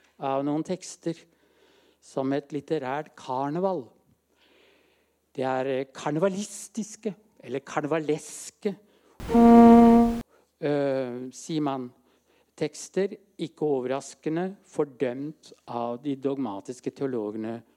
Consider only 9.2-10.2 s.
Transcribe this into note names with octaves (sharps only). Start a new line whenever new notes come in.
A#3